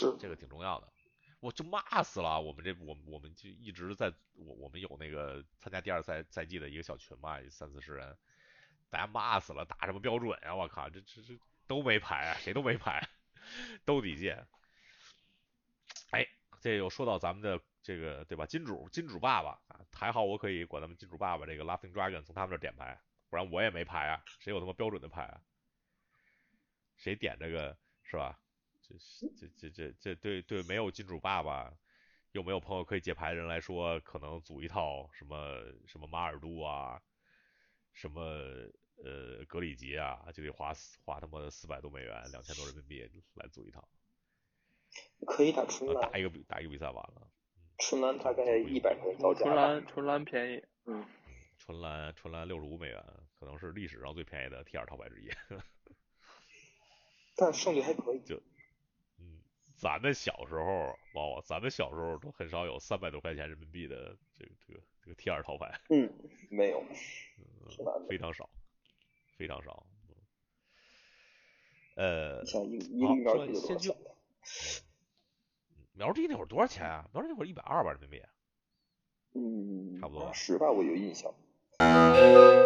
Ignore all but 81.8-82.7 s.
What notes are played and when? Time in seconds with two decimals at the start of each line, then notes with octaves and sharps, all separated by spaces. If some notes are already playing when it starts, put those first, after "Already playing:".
Already playing: E2
81.94 B3
82.14 B2 C5
82.34 B3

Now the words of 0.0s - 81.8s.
这个挺重要的。我就骂死了，我们这我我们就一直在我我们有那个参加第二赛赛季的一个小群嘛，三四十人，大家骂死了，打什么标准呀？我靠，这这这都没牌，谁都没牌，都底线。哎，这又说到咱们的这个对吧？金主金主爸爸啊，还好我可以管他们金主爸爸这个 Laughing Dragon 从他们这点牌。不然我也没牌啊，谁有他妈标准的牌啊？谁点这个是吧？这这这这这对对没有金主爸爸，又没有朋友可以借牌的人来说，可能组一套什么什么马尔都啊，什么呃格里吉啊，就得花花他妈的四百多美元，两千多人民币来组一套。可以打春兰，打一个比打一个比赛完了。春兰大概一百人造价。春兰春兰便宜，嗯。春兰春兰六十五美元，可能是历史上最便宜的 T 二套牌之一。但胜率还可以。就，嗯，咱们小时候，包括咱们小时候都很少有三百多块钱人民币的这个这个这个 T 二套牌。嗯，没有，嗯，非常少，非常少。呃，像一一个苗地先就，苗地那会儿多少钱啊？苗地那会儿一百二吧人民币。嗯，差不多十吧，我有印象。